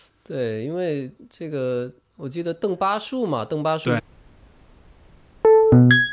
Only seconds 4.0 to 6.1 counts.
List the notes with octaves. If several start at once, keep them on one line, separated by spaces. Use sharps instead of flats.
A4
B2
G#6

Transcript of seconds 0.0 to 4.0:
对，因为这个我记得邓巴数嘛，邓巴数对。